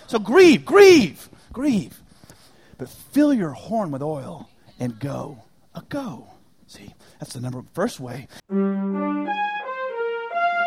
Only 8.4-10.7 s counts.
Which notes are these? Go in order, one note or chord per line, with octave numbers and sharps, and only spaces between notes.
G3
D4
G#5
C5
A#4
F5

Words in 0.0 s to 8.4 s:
So grieve, grieve, grieve. But fill your horn with oil and go. A go. See, that's the number first way.